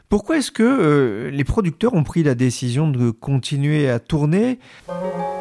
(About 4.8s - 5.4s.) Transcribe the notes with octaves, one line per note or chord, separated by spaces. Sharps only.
F3 C#5
F#3 G#4
F3
F#3 G#5